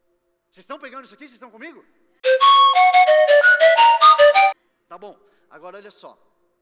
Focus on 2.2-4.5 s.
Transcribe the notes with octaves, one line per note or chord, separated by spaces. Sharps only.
C5
C#6
F#5
F#5
D#5
D5
F#6
E5
A#5
D#6
D5
G5